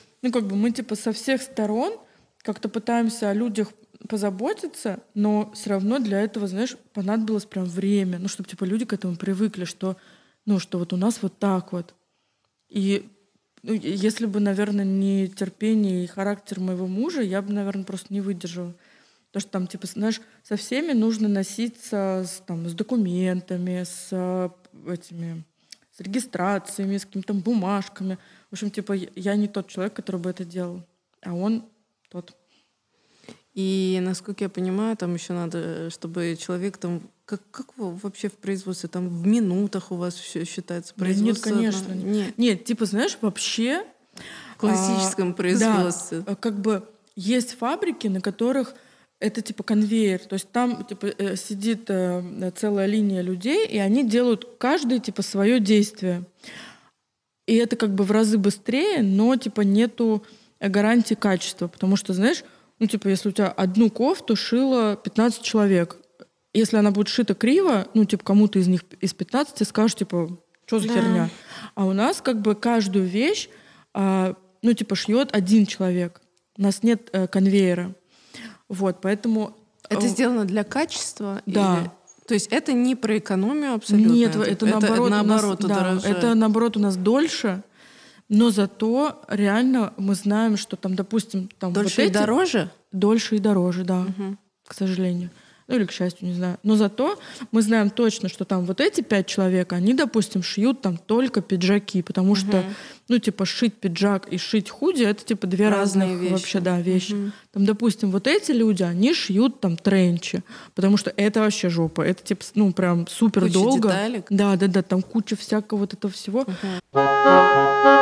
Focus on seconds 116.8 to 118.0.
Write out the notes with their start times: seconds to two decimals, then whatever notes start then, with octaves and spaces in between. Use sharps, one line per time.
116.95 C#3 G#4
117.25 F#3 C#4
117.54 C#3
117.84 C#4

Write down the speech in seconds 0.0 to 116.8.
ну как бы мы типа со всех сторон как-то пытаемся о людях позаботиться, но все равно для этого, знаешь, понадобилось прям время, ну, чтобы, типа, люди к этому привыкли, что, ну, что вот у нас вот так вот. И ну, если бы, наверное, не терпение и характер моего мужа, я бы, наверное, просто не выдержала. Потому что там, типа, знаешь, со всеми нужно носиться с, там, с документами, с э, этими с регистрациями, с какими-то бумажками. В общем, типа, я не тот человек, который бы это делал. А он тот. И, насколько я понимаю, там еще надо, чтобы человек там... Как, как вообще в производстве? Там в минутах у вас все считается Да нет, производство? конечно. Нет. Нет, типа, знаешь, вообще... В классическом а, производстве. Да, как бы есть фабрики, на которых это типа конвейер, то есть там типа э, сидит э, целая линия людей, и они делают каждый типа свое действие. И это как бы в разы быстрее, но типа нету гарантии качества, потому что, знаешь, ну типа если у тебя одну кофту шило 15 человек, если она будет шита криво, ну типа кому-то из них из 15 скажешь типа, что за Да. херня. А у нас как бы каждую вещь, а, ну типа шьет один человек. У нас нет э, конвейера. Вот, поэтому... Это э, сделано для качества? Да. или- То есть это не про экономию абсолютно? Нет, это, наоборот, у нас- наоборот да, это наоборот у нас дольше, но зато реально мы знаем, что там, допустим, там Дольше вот и эти- дороже? Дольше и дороже, да, к сожалению. Ну или к счастью, не знаю. Но зато мы знаем точно, что там вот эти пять человек, они, допустим, шьют там только пиджаки, потому что, ну, типа, шить пиджак и шить худи, это, типа, две Разные разных вещи. вообще, да, вещи. Там, допустим, вот эти люди, они шьют там тренчи, потому что это вообще жопа. Это, типа, ну, прям супер Куча долго. деталек. Да, да, да, там куча всякого вот этого всего.